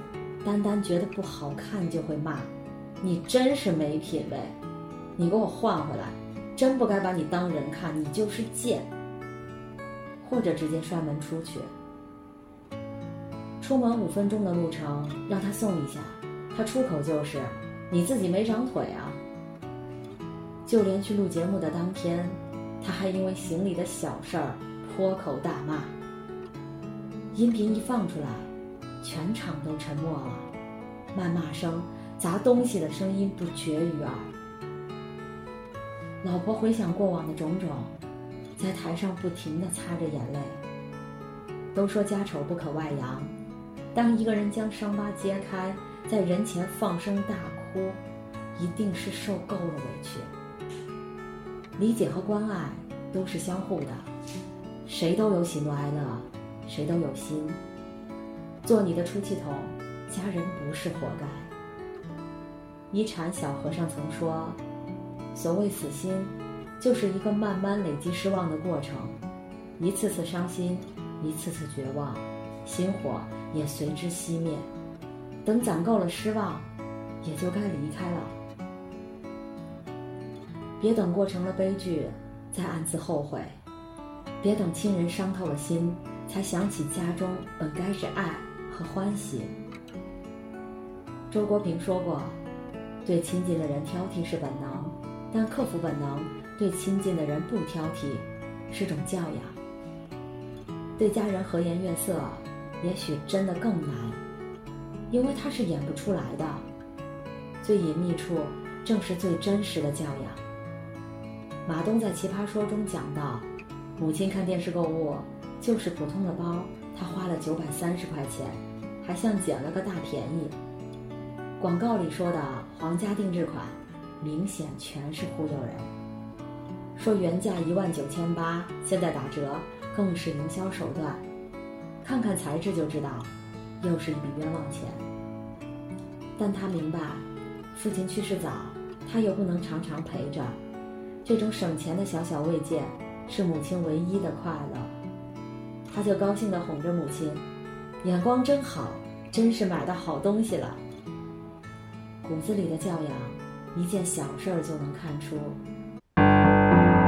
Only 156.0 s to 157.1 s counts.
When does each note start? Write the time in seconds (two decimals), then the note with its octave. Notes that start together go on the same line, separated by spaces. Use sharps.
156.17 G1
156.44 G1
156.71 F2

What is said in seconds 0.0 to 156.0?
单单觉得不好看就会骂：“你真是没品位，你给我换回来！真不该把你当人看，你就是贱。”或者直接摔门出去。出门五分钟的路程，让他送一下，他出口就是：“你自己没长腿啊！”就连去录节目的当天，他还因为行李的小事儿破口大骂。音频一放出来，全场都沉默了，谩骂声、砸东西的声音不绝于耳。老婆回想过往的种种。在台上不停地擦着眼泪，都说家丑不可外扬，当一个人将伤疤揭开，在人前放声大哭，一定是受够了委屈。理解和关爱都是相互的，谁都有喜怒哀乐，谁都有心。做你的出气筒，家人不是活该。一禅小和尚曾说：“所谓死心，就是一个慢慢累积失望的过程，一次次伤心。”一次次绝望，心火也随之熄灭。等攒够了失望，也就该离开了。别等过成了悲剧，再暗自后悔；别等亲人伤透了心，才想起家中本该是爱和欢喜。周国平说过：“对亲近的人挑剔是本能，但克服本能，对亲近的人不挑剔，是种教养。”对家人和颜悦色，也许真的更难，因为他是演不出来的。最隐秘处，正是最真实的教养。马东在《奇葩说》中讲到，母亲看电视购物，就是普通的包，他花了九百三十块钱，还像捡了个大便宜。广告里说的皇家定制款，明显全是忽悠人。说原价一万九千八，现在打折。更是营销手段，看看材质就知道，又是一笔冤枉钱。但他明白，父亲去世早，他又不能常常陪着，这种省钱的小小慰藉，是母亲唯一的快乐。他就高兴地哄着母亲，眼光真好，真是买到好东西了。骨子里的教养，一件小事儿就能看出，